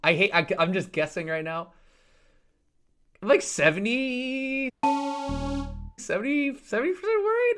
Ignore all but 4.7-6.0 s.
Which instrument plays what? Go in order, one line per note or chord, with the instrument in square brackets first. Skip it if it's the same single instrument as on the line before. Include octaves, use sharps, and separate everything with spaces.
[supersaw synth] C#4 [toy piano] A5
[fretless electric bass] D#1